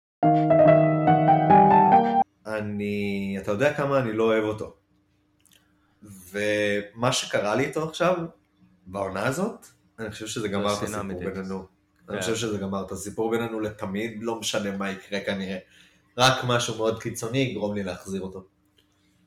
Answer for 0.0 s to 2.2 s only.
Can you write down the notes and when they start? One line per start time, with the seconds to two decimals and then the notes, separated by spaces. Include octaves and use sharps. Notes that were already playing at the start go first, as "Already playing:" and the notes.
0.23 D#3 F5
0.50 E5
0.59 D#5
0.65 D#3 E5
1.07 D#3 F#5
1.28 G5
1.50 G3 G#5
1.71 A5
1.92 A#3 G5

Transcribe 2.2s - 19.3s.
אני, אתה יודע כמה אני לא אוהב אותו. ומה שקרה לי איתו עכשיו, בעונה הזאת, אני חושב שזה גמר את הסיפור. בינינו. כן. אני חושב שזה גמר את הסיפור בינינו לתמיד, לא משנה מה יקרה כנראה. רק משהו מאוד קיצוני יגרום לי להחזיר אותו.